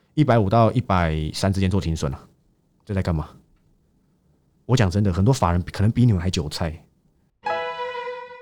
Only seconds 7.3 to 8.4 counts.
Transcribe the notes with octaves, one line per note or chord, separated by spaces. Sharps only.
B4 E5 G#5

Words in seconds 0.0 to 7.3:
一百五到一百三之间做停损了，这在干嘛？我讲真的，很多法人可能比你们还韭菜，